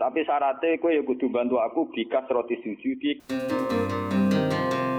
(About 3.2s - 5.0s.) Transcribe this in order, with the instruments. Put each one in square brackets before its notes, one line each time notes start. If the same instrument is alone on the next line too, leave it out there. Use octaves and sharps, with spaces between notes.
[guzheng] C3 [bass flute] C4
[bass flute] C4
[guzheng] A#2 [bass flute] D#4
[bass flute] C4
[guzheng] G2 [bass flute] A#3
[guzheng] A#2
[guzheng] C3 [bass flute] G3
[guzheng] D#3
C3 F3
C3